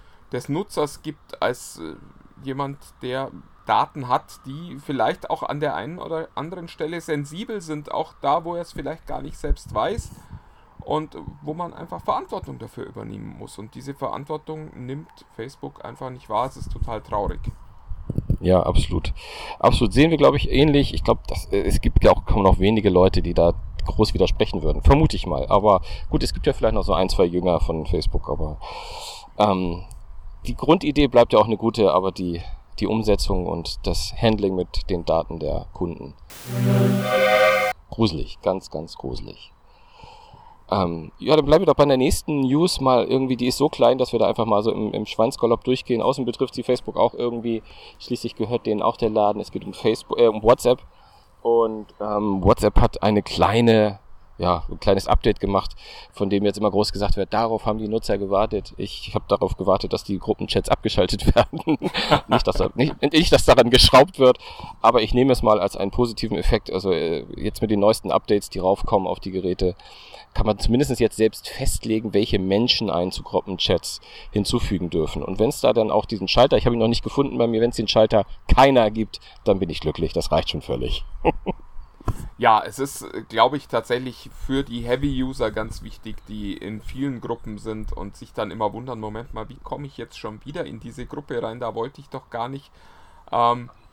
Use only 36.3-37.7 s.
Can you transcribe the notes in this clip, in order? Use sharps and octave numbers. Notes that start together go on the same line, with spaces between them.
B2 G3
C5 D#5 F#5 C6 D6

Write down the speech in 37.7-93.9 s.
Gruselig, ganz, ganz gruselig. Ähm, ja, dann bleiben wir doch bei der nächsten News mal irgendwie, die ist so klein, dass wir da einfach mal so im, im Schweinsgalopp durchgehen. Außen betrifft sie Facebook auch irgendwie. Schließlich gehört denen auch der Laden. Es geht um Facebook, äh, um WhatsApp. Und ähm, WhatsApp hat eine kleine ja, ein kleines Update gemacht, von dem jetzt immer groß gesagt wird, darauf haben die Nutzer gewartet. Ich habe darauf gewartet, dass die Gruppenchats abgeschaltet werden. nicht, dass, nicht, nicht, dass daran geschraubt wird, aber ich nehme es mal als einen positiven Effekt. Also äh, jetzt mit den neuesten Updates, die raufkommen auf die Geräte, kann man zumindest jetzt selbst festlegen, welche Menschen einen zu Gruppenchats hinzufügen dürfen. Und wenn es da dann auch diesen Schalter, ich habe ihn noch nicht gefunden bei mir, wenn es den Schalter keiner gibt, dann bin ich glücklich. Das reicht schon völlig. Ja, es ist, glaube ich, tatsächlich für die Heavy-User ganz wichtig, die in vielen Gruppen sind und sich dann immer wundern, Moment mal, wie komme ich jetzt schon wieder in diese Gruppe rein? Da wollte ich doch gar nicht. Ähm,